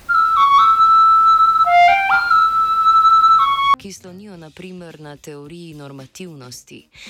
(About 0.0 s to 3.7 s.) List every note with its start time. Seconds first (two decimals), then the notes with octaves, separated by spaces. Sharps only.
0.09 F6
0.14 E6
0.37 C#6
0.49 C#6
0.58 E6
0.79 E6
1.66 F5
1.88 G5
2.10 F6
2.31 E6
3.39 C#6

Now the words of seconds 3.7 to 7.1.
ki slonijo naprimer na teoriji normativnosti,